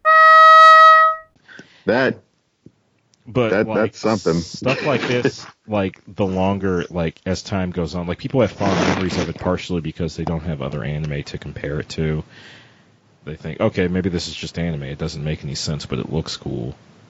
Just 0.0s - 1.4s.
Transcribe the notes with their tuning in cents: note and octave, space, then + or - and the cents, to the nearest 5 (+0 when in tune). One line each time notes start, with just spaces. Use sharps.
D#5 +45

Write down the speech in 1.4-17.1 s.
that but That- like, that's something. Stuff like this, like the longer, like as time goes on, like people have fond memories of it partially because they don't have other anime to compare it to. They think, okay, maybe this is just anime. It doesn't make any sense, but it looks cool.